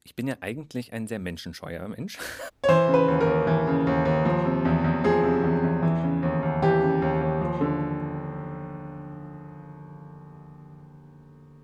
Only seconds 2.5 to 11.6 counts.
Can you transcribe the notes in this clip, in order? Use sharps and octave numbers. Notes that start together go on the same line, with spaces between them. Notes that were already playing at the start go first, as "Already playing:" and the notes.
C#5
E3 C5
C#3
B4
D#2
A#4
D#2
E3
C#3
D#2
D#2
F3
C3
E2
E2
F3 G#4
C3
E2
E2
E3
C#3
D#2
D#2
E3 G4
C#3
D#2
D#2
F3
D3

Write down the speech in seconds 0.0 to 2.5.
Ich bin ja eigentlich ein sehr menschenscheuer Mensch.